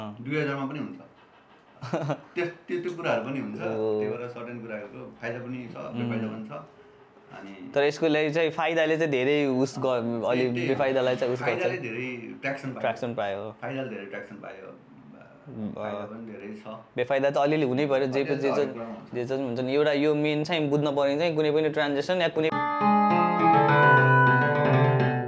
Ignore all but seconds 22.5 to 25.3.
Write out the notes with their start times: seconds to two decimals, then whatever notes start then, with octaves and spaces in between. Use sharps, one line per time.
22.52 D4 G#4
22.81 G#3
23.10 F3
23.39 E3 G#4
23.53 D3 A4
23.68 D3 B4
23.82 C3
23.97 C3 B4
24.27 B2
24.41 D3
24.55 D3
24.65 C3
24.73 D3
24.84 C3
25.00 B2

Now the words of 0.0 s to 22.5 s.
दुई हजारमा पनि हुन्छ। त्यो त्यो त्यो कुराहरू पनि हुन्छ। त्यही भएर सर्टेन कुराहरूको फाइदा पनि छ बेफाइदा पनि छ। अनि तर यसको लागि चाहिँ फाइदाले चाहिँ धेरै उस अलि बेफाइदालाई चाहिँ उस फाइदाले धेरै ट्र्याक्सन ट्र्याक्सन पायो। फाइदाले धेरै ट्र्याक्सन पायो। बेफाइदा त अलिअलि हुनै पऱ्यो। जे जे। जे हुन्छ नि एउटा यो मेन चाहिँ बुझ्न पर्ने चाहिँ कुनै पनि ट्रान्जेक्सन या कुनै